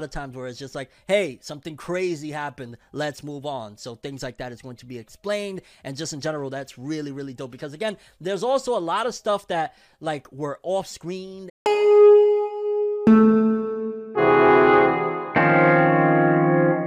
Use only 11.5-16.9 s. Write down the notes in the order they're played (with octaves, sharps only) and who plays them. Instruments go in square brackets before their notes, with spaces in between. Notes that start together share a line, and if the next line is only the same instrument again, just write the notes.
[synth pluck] G#4
A3
[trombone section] D2 C3 E3 C4 F#4 G#4
[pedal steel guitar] D#3 F3 C4 C#4